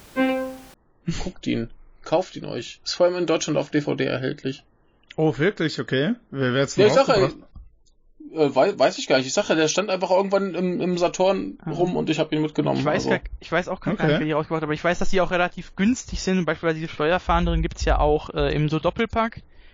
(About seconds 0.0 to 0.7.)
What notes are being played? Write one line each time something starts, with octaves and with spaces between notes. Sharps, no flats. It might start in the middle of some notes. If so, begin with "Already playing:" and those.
C4 C5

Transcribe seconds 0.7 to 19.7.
Guckt ihn. Kauft ihn euch. Ist vor allem in Deutschland auf DVD erhältlich. Oh, wirklich? Okay. Wer wird's Ja, ich sag ja? Äh, weiß, weiß ich gar nicht. Ich sag ja, der stand einfach irgendwann im, im Saturn Ah. rum und ich habe ihn mitgenommen. Ich weiß, also. gar, ich weiß auch gar Okay. nicht, wer die rausgebracht hat, aber ich weiß, dass die auch relativ günstig sind. Beispielsweise diese Steuerfahnderen gibt's ja auch äh, im so Doppelpack.